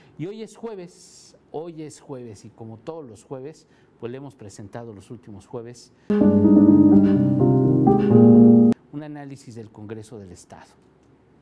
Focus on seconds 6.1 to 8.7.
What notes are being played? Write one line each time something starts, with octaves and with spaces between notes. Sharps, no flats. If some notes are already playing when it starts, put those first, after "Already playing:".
Already playing: G#3
G2 D4
G2 D#4
D4
D3 D#4
G3
C3
C3 F4
D#3
G#3 G4
A#2 G#4
A#2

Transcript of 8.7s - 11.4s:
un análisis del Congreso del Estado.